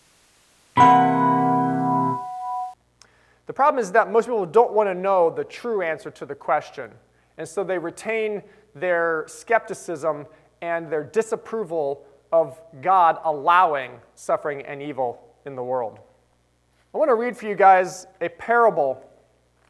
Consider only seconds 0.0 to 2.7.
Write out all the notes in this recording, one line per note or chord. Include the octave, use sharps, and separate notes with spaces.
C3 E3 A#3 F#5 B5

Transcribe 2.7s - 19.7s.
The problem is that most people don't want to know the true answer to the question. And so they retain their skepticism and their disapproval of God allowing suffering and evil in the world. I want to read for you guys a parable.